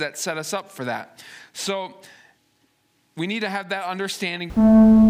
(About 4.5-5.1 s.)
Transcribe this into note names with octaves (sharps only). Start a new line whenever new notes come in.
A3